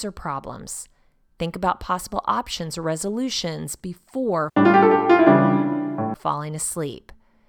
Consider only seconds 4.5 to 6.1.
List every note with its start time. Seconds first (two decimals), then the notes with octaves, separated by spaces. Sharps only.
4.56 A2 G3 D4
4.65 F4
4.74 G4
4.82 A4
4.91 G4
5.09 F4
5.19 E4
5.26 C#3 E3 G3 D4
5.98 A2